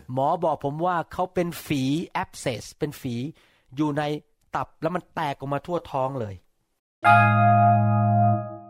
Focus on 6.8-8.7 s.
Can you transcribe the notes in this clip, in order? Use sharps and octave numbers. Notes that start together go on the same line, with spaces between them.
A2 G#3 F5 G#5 D#6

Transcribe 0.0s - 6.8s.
หมอบอกผมว่าเขาเป็นฝี abscess เป็นฝี อยู่ในตับแล้วมันแตกออกมาทั่วท้องเลย